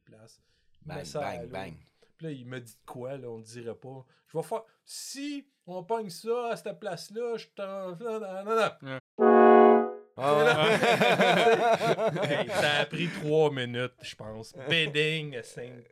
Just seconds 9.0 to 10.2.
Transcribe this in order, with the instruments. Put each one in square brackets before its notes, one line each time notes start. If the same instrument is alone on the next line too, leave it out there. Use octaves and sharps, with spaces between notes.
[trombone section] A#3 D#4 F#4 G#4 B4